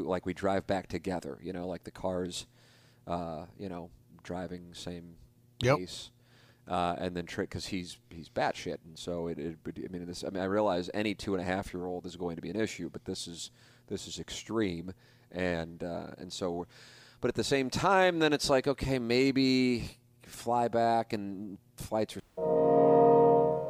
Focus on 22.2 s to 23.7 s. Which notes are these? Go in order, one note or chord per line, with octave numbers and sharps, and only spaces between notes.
D#2 C#3 F3 A#4 D#5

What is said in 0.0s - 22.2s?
Like we drive back together, you know, like the cars, uh, you know, driving same yep. pace. Uh, and then trick because he's he's batshit, and so it, it, I mean this. I mean I realize any two and a half year old is going to be an issue, but this is this is extreme, and uh, and so, but at the same time, then it's like okay, maybe fly back, and flights are